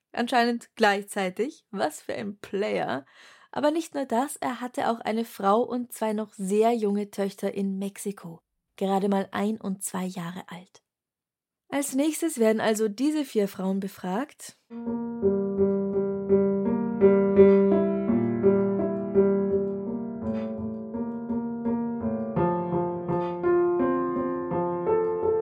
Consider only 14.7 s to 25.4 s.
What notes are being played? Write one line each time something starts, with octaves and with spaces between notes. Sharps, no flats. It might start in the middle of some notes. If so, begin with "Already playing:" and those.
Already playing: A#3
A#3
G3
G3
G3
G3
A#3
G3
G3
E4
A#2
G3
E4
G3
G3
A#3
A2
A2
A#3
A#3
A#3
A2
F3
F3
F3
F4
C4
C4
F3
A4
A4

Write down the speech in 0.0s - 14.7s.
Anscheinend gleichzeitig. Was für ein Player. Aber nicht nur das, er hatte auch eine Frau und zwei noch sehr junge Töchter in Mexiko. Gerade mal ein und zwei Jahre alt. Als nächstes werden also diese vier Frauen befragt.